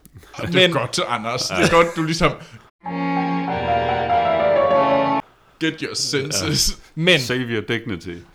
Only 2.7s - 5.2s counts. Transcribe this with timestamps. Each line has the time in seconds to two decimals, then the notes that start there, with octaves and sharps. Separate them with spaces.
2.85 F3 A#3 C#4 G#5
3.17 G5
3.48 E2 B2 G3 A#3 F#5
3.68 F5
3.89 F#5
4.10 E3 G3 A#3 F5
4.25 E5
4.40 D5
4.56 C#5
4.70 C#3 E3 A3 C#4 C#5
4.91 C#5